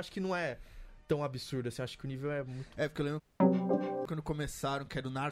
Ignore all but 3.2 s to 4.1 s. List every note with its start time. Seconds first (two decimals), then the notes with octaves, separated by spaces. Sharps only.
3.40 C3 F#3 G3 C4 G4 B4
3.69 G3 D4 G4 C5